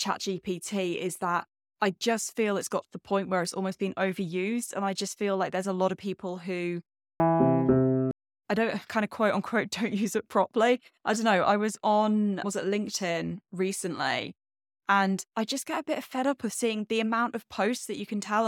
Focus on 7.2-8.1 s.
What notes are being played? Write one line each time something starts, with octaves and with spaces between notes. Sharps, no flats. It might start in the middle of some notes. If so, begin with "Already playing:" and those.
Already playing: E3
C3
C3